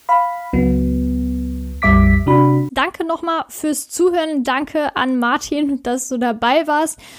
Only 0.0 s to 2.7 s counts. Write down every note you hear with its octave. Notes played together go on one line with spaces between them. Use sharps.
F5 B5
C#2 F#3 B3
A#1 F2 G3 E5 D6 B6
C3 D4 F#4 B5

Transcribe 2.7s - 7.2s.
Danke nochmal fürs Zuhören. Danke an Martin, dass du dabei warst.